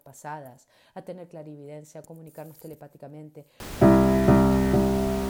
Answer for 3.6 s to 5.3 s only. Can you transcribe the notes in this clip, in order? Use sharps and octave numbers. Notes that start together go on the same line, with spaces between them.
C2 E4
C2
C2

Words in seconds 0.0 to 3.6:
pasadas, a tener clarividencia, a comunicarnos telepáticamente,